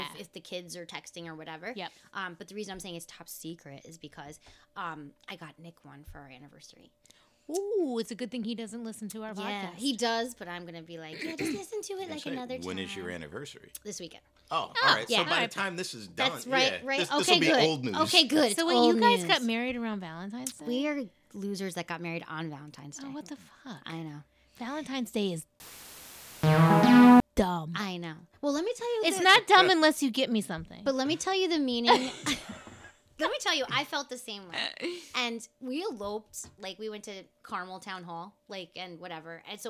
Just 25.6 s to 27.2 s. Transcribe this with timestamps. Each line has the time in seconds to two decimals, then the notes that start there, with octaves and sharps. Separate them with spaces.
26.43 D#3
26.57 E3
26.70 G#3
26.83 B3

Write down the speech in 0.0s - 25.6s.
with, if the kids are texting or whatever Yep. um but the reason i'm saying it's top secret is because um i got nick one for our anniversary Ooh, it's a good thing he doesn't listen to our yeah podcast. he does but i'm gonna be like yeah just listen to it like Say, another time When is your anniversary? this weekend Oh, all right. yeah. So by Alright. the time this is done, that's right yeah, right This, okay this will be good old news. okay good so It's wait, you guys news. got married around Valentine's Day? we are losers that got married on valentine's day oh, what the fuck? i know Valentine's Day is